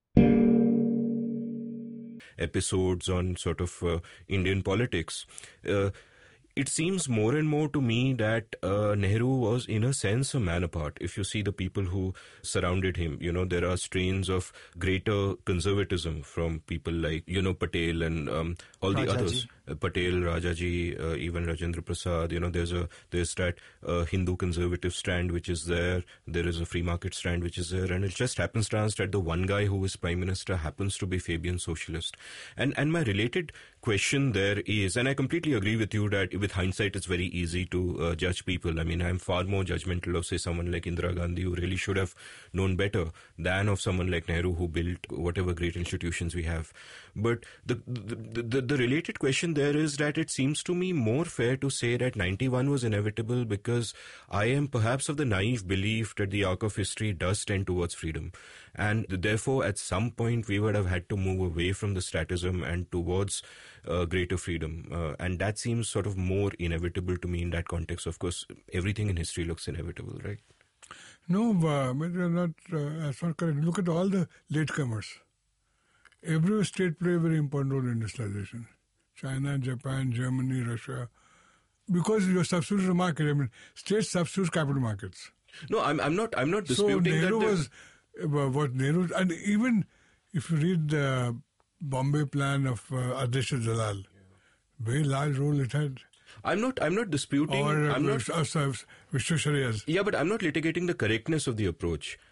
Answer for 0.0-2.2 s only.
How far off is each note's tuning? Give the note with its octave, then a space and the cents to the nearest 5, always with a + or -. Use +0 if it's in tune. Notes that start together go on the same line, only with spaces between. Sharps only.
D3 -45 G3 +0 A#3 +0